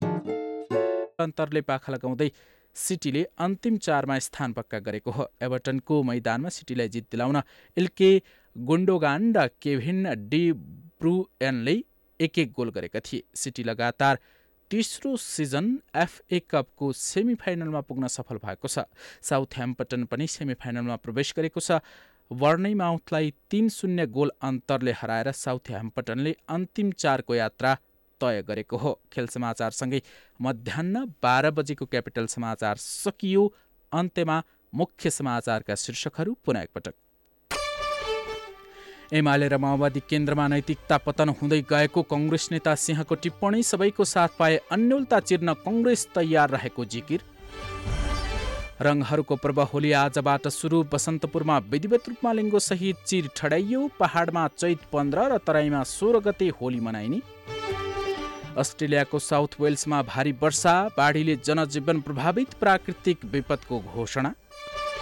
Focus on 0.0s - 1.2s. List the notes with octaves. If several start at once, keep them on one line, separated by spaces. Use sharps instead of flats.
D#3 F3 D4 F#4 G#4
D#4 A4 F5
F4 F#4 A4 A#4 C#5 E5